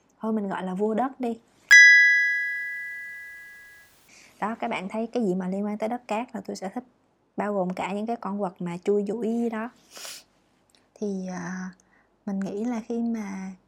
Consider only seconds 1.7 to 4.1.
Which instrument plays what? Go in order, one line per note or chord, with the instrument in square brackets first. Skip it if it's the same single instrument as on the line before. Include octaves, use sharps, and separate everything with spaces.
[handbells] G#6 B6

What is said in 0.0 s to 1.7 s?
thôi mình gọi là vua đất đi.